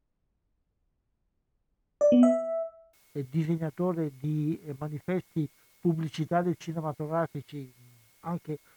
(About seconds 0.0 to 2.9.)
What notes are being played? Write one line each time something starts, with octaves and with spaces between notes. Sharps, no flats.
D5
B3
E5